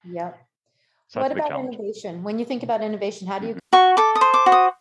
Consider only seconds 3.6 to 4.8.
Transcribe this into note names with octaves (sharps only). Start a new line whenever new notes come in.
F#4 C#6
A4 D6
D#6
C5
D6
F#4
D#6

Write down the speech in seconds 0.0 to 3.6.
Yep. So what about innovation? When you think about innovation, how do you mm-hmm.